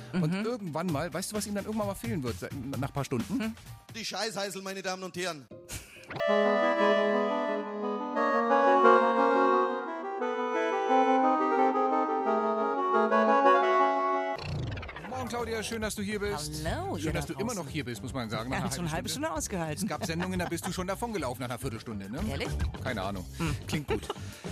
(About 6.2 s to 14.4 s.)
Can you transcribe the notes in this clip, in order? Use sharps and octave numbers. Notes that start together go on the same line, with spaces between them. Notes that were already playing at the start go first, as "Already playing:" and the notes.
Already playing: D5 E5
G#3
B3
E4
G#3
G#3
B3
D4
G#3
G#3
B3
D4
A#3 C#5 D#5
A#3
C#4 B4 C#5
F#4
A#3 A#4 C5
A#3
C#4
F#4
B3
B3
E4
G4
B3 A4 B4
B3
E4
G4
C4
C4
D#4
G4
A#4
C4 A4
C4 G#4
D#4 A4
G4 A4
A3 G#4 A#4
A3
C#4
F#4
A3 G#4 A#4
A3 B4 C#5
C#4 B4 C#5
F#4 B4 C#5
F5
F#4 E5 F#5
C#4
F#4
C#4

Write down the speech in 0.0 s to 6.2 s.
Und irgendwann mal, weißt du, was ihm dann irgendwann mal fehlen wird, nach ein paar Stunden? Die Scheißheißel, meine Damen und Herren.